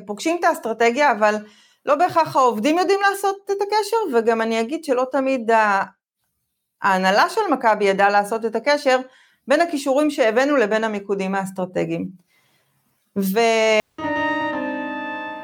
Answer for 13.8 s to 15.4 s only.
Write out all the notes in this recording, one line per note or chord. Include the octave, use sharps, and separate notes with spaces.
D#4
D4 A#5
D#4
D#4
D4
C4 A5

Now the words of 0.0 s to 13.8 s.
פוגשים את האסטרטגיה, אבל לא בהכרח העובדים יודעים לעשות את הקשר, וגם אני אגיד שלא תמיד ההנהלה של מכבי ידעה לעשות את הקשר בין הכישורים שהבאנו לבין המיקודים האסטרטגיים. ו,